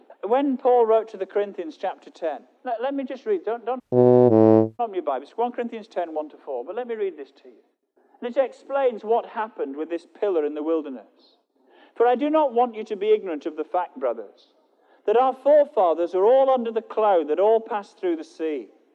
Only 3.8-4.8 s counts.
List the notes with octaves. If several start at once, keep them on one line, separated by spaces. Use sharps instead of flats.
B2
A2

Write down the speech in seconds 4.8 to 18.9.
open your Bible. It's 1 Corinthians 10, 1 to 4, but let me read this to you. And it explains what happened with this pillar in the wilderness. For I do not want you to be ignorant of the fact, brothers, that our forefathers are all under the cloud that all passed through the sea.